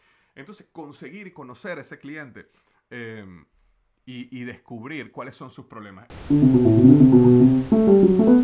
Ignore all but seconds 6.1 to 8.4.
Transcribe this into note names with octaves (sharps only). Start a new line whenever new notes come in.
D3
C3
B2
A2
B2
C3
D3
C3
B2
B2
C3
A3
G3
F#3
A3
B3